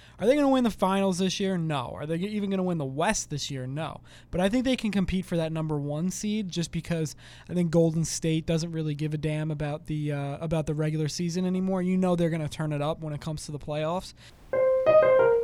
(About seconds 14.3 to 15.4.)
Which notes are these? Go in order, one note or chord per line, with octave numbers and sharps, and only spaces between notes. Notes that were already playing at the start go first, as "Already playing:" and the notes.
C5
D#5
C5
A#4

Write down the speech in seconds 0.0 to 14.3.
Are they going to win the finals this year? No. Are they even going to win the West this year? No. But I think they can compete for that number one seed just because I think Golden State doesn't really give a damn about the uh, about the regular season anymore. You know they're going to turn it up when it comes to the playoffs,